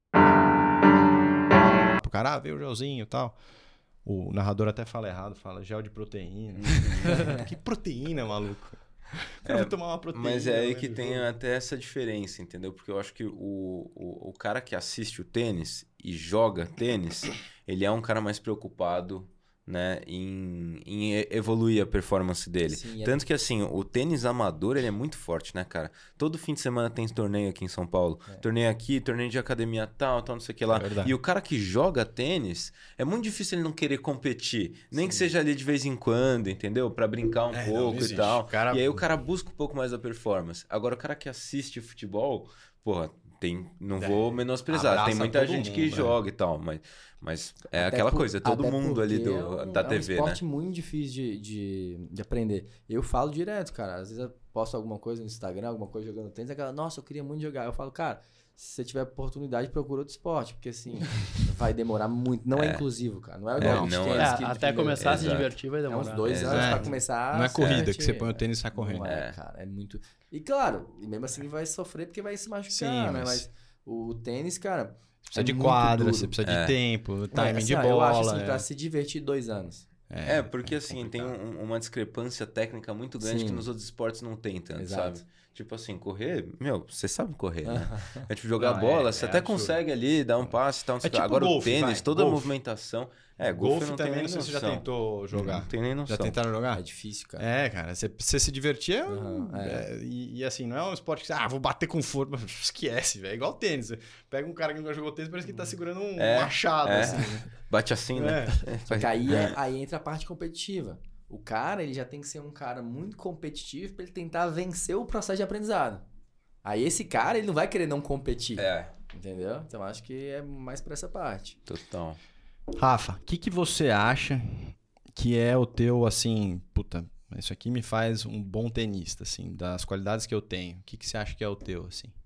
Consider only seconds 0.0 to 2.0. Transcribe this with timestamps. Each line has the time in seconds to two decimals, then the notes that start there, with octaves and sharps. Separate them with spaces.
0.14 F#1 E2 D3 G3
0.82 F#2 D3 G3 D4
1.51 B1 A2 G3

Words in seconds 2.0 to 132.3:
pro cara, ah, vê o gelzinho e tal. O narrador até fala errado, fala gel de proteína. que proteína, maluco? É, tomar uma proteína. Mas é aí que tem até essa diferença, entendeu? Porque eu acho que o, o, o cara que assiste o tênis e joga tênis, ele é um cara mais preocupado né, em, em evoluir a performance dele. Sim, é Tanto é... que, assim, o tênis amador, ele é muito forte, né, cara? Todo fim de semana tem torneio aqui em São Paulo. É. Torneio aqui, torneio de academia tal, tal, não sei o que lá. É e o cara que joga tênis, é muito difícil ele não querer competir. Nem Sim. que seja ali de vez em quando, entendeu? para brincar um é, pouco e tal. Cara... E aí o cara busca um pouco mais a performance. Agora, o cara que assiste futebol, porra, tem, não vou menosprezar. Tem muita gente mundo, que é. joga e tal, mas, mas é até aquela por, coisa, todo mundo ali do, é um, da TV, né? É um esporte né? muito difícil de, de, de, aprender. Eu falo direto, cara. Às vezes eu posto alguma coisa no Instagram, alguma coisa jogando tênis, aquela, nossa, eu queria muito jogar. Eu falo, cara, se você tiver oportunidade, procura outro esporte, porque assim, vai demorar muito. Não é, é inclusivo, cara. Não é igual é, não é. até começar a se divertir vai demorar. É uns dois anos pra começar. Não é corrida, que você põe o tênis e sai correndo. Não é, cara. É muito. E claro, e mesmo assim vai sofrer porque vai se machucar, Sim, né? Mas o tênis, cara. Precisa é de quadra, duro. você precisa de tempo, timing assim, de bola. Eu acho assim, pra se divertir dois anos. É, porque assim, tem um, uma discrepância técnica muito grande Sim. que nos outros esportes não tem tanto, Exato. sabe? Tipo assim, correr, meu, você sabe correr, né? É tipo jogar não, bola, é, você é até absurdo. consegue ali dar um passe e tal. É tipo Agora golfe, o tênis, vai. toda golfe. a movimentação. É, golfe, golfe também não sei se você já tentou jogar. Não tem nem noção. Já tentaram jogar? É difícil, cara. É, cara, você, você se divertir é, uhum, é. e, e, assim, não é um esporte que você, ah, vou bater com força. Esquece, velho. É igual tênis. Pega um cara que nunca jogou tênis, parece que ele tá segurando um é, machado, assim. Né? Bate assim, né? Só que aí, aí entra a parte competitiva. O cara, ele já tem que ser um cara muito competitivo para ele tentar vencer o processo de aprendizado. Aí esse cara, ele não vai querer não competir. É. Entendeu? Então acho que é mais pra essa parte. Total. Rafa, o que, que você acha que é o teu, assim, puta, isso aqui me faz um bom tenista, assim, das qualidades que eu tenho. O que, que você acha que é o teu, assim?